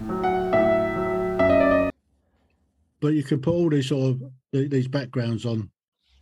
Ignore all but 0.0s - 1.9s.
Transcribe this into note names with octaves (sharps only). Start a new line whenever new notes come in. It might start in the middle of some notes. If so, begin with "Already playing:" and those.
Already playing: A2
F#3
F#5
A2 E5
F#3
F#2 E5
D#5
D5
D#5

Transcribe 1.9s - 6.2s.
but you can put all these sort of these backgrounds on.